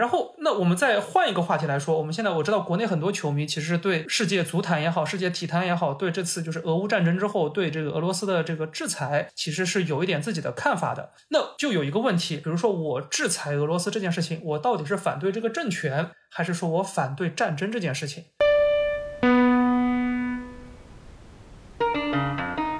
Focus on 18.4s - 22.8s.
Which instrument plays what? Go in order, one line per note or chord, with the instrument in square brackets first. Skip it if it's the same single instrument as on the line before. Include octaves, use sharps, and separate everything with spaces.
[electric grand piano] D5
B3
[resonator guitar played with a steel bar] A#4
D4
C#3
F2
D#4